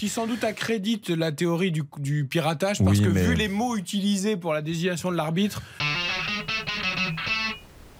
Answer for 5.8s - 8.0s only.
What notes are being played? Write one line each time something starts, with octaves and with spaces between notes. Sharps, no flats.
D3
F3
F#3
G#3
A3
G#3
F#3
F#3
A3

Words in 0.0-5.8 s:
qui sans doute accrédite la théorie du, du piratage parce que vu les mots utilisés pour la désignation de l'arbitre,